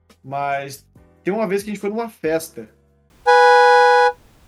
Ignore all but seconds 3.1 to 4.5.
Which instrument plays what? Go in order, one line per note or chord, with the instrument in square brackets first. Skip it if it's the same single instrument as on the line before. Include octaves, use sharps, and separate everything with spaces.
[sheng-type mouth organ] B4 G#5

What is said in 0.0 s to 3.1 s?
mas tem uma vez que a gente foi numa festa